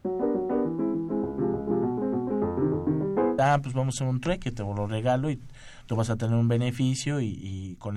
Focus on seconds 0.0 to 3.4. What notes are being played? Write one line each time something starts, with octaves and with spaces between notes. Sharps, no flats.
F#3
B3 D4 G4 A#4
F#3
B3 D4 G4 A#4
E3
G#3 C4 E4
E3
G#3 C4 E4
C#2
C3 F3 G#3
C#2
C3 F3 G#3
B2
G#3 C4
B2
G#3 C4
F2
C3 D#3
F2
C3 D#3
G3
B3 E4 G#4 C5